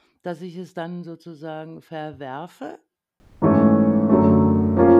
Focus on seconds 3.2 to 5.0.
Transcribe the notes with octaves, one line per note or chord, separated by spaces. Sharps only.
G#2 E3 A3 C#4
F#2 D3 F#3 A3
F3 A#3 C#4 F4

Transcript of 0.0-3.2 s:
dass ich es dann sozusagen verwerfe,